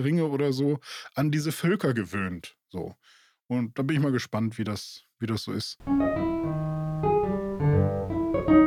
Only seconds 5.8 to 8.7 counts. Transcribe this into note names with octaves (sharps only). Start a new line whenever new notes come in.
C#4
D#5
E4
D#3
G#4
G3
D3
G2
E4
C#5
D#4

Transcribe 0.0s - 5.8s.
Ringe oder so, an diese Völker gewöhnt. So. Und da bin ich mal gespannt, wie das, wie das so ist.